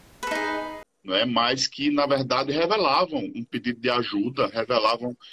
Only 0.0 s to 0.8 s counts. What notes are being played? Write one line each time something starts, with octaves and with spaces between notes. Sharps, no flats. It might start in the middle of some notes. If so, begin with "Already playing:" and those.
D#4 G#4 A4 B4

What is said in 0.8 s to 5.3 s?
né, mas que, na verdade, revelavam um pedido de ajuda, revelavam